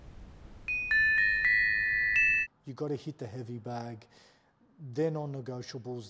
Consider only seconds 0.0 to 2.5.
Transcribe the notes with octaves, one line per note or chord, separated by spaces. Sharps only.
D#7
A6
A#6
B6
E7